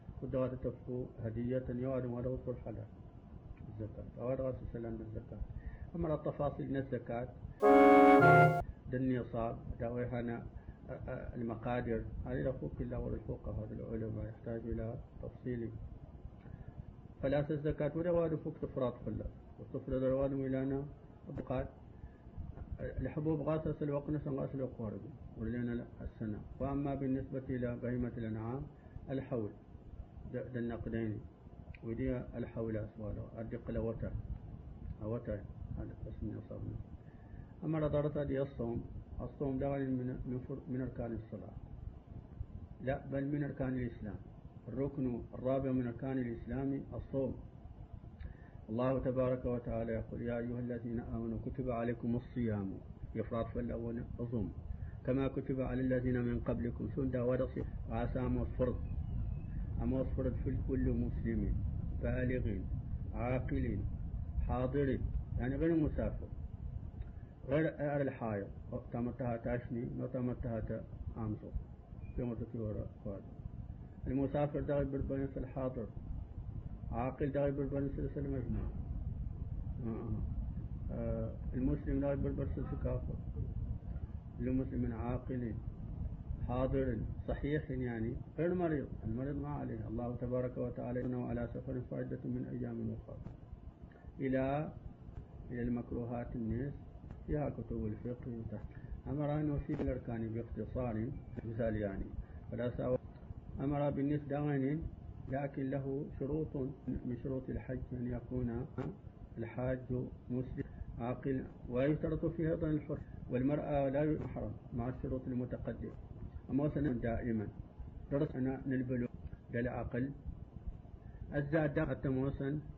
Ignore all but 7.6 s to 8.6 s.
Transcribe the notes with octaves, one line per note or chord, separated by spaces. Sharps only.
G#3 C#4 D4 C#5 F#5
F2 B2 D#3 F5